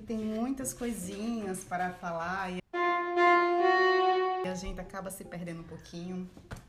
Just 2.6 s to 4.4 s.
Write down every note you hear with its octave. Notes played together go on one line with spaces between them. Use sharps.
F4
F4
F#4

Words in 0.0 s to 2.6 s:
tem muitas coisinhas para falar e